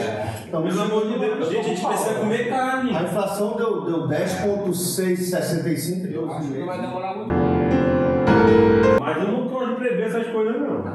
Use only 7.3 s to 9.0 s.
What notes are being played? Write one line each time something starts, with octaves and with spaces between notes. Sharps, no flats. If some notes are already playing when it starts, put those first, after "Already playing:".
Already playing: F1 E2 D3 F3 D4
C4
A1 G2 E3 A#4
A4
A#4
C5